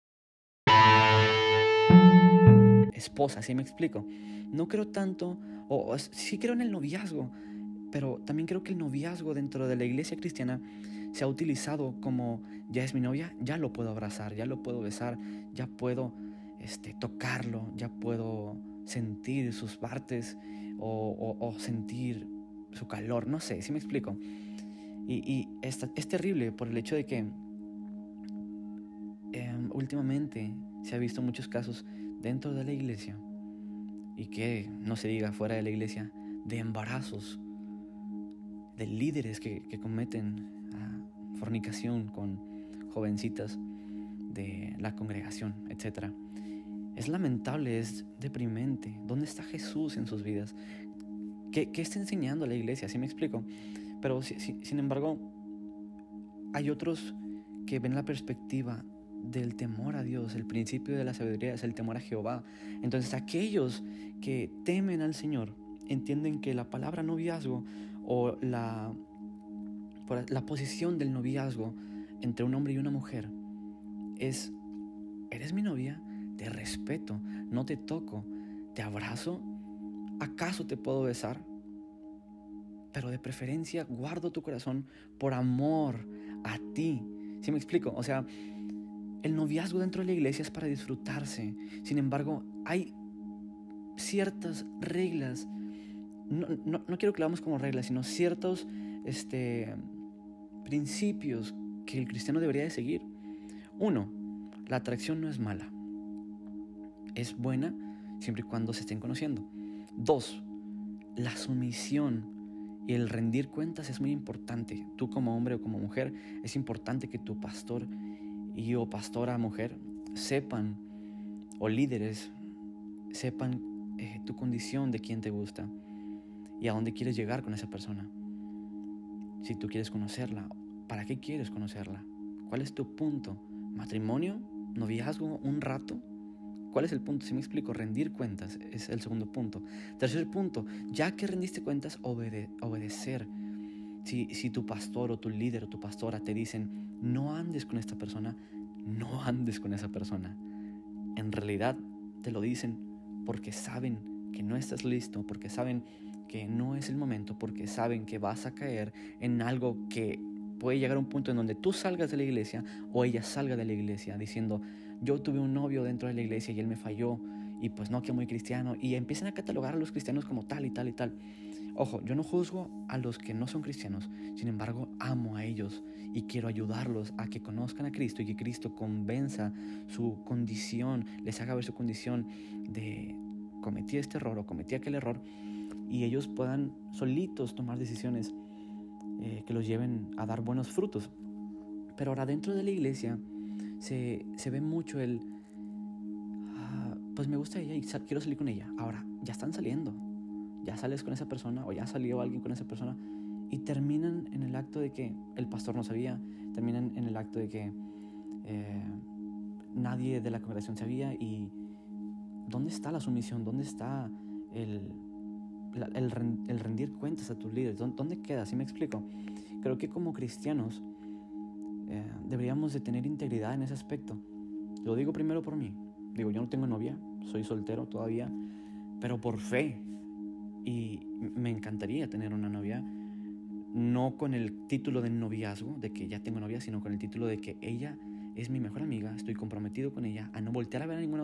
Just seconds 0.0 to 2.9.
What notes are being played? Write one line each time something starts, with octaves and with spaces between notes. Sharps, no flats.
A4 B5
F3 F#3
A#2 G3